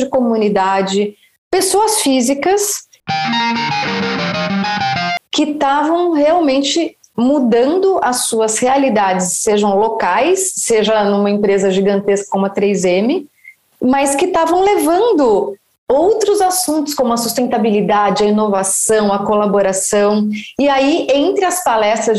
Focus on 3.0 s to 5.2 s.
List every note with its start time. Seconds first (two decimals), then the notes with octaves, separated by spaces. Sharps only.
3.09 D#3 G5
3.25 A#3
3.33 A#5
3.40 A#3
3.56 D3 A#5
3.71 D3 G#5
3.83 C5
3.87 G3 A#4
4.02 C4 A#4
4.18 F3 D5
4.34 F3 D#5
4.50 G3
4.64 G3 G#5
4.80 C3 G5
4.96 F3 F5